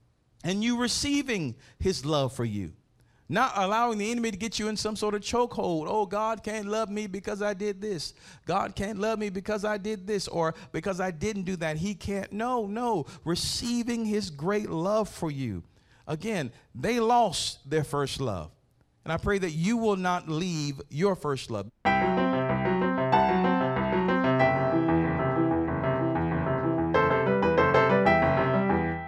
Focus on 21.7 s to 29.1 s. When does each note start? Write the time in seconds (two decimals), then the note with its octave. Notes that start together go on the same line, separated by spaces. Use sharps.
21.85 C2 E5 G5
22.01 F#3
22.17 C4
22.33 C3
22.49 C2
22.65 F#3
22.81 C4
22.98 C3
23.12 C2 F#5 A5
23.29 F#3
23.44 C4
23.60 C3
23.76 C2
23.92 F#3
24.08 C4
24.24 C3
24.39 F#1 E5 G5
24.56 C3
24.72 E3
24.88 E2
25.03 F#1
25.19 C3
25.36 E3
25.51 E2
25.68 F#1
25.83 C3
26.00 E3
26.15 E2
26.31 F#1
26.46 C3
26.63 E3
26.78 E2
26.94 F#1 A4 C5
27.10 C3 A4 C5
27.26 G3 B4
27.42 E2 B4
27.58 F#1 A4 C5
27.74 C3 A4 C5
27.89 G3 B4 D5
28.05 E2 E5 G5
28.22 F#1
28.37 C3
28.53 G3
28.69 E2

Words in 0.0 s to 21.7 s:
and you receiving His love for you. Not allowing the enemy to get you in some sort of chokehold. Oh, God can't love me because I did this. God can't love me because I did this or because I didn't do that. He can't. No, no. Receiving His great love for you. Again, they lost their first love. And I pray that you will not leave your first love.